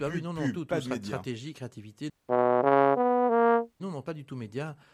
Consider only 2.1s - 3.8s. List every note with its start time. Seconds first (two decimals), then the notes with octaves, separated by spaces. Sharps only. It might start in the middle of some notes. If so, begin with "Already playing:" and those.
2.30 B2
2.63 C#3
2.97 B3
3.29 A#3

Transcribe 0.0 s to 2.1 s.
pub. Ah oui, non, non, pub, tout, pas tout de média. stratégie, créativité.